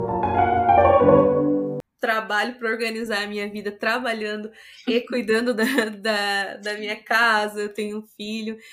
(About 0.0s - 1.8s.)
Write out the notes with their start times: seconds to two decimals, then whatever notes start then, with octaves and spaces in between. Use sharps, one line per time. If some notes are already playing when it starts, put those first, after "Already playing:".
Already playing: A#2 F#3 A#3
0.08 A5
0.23 G#5
0.34 F5
0.38 F#5
0.53 F5
0.69 G5
0.78 D5
0.85 C#5
1.00 D3 G3 B3 B4
1.08 C#5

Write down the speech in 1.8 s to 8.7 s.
trabalho para organizar a minha vida trabalhando e cuidando da, da, da, minha casa, eu tenho um filho,